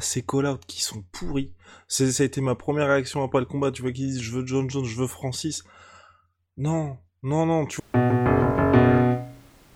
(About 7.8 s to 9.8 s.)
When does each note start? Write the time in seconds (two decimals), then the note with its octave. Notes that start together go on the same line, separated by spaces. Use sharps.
7.94 B2
8.10 B2
8.26 F#1
8.41 F#1
8.58 F#1
8.73 B2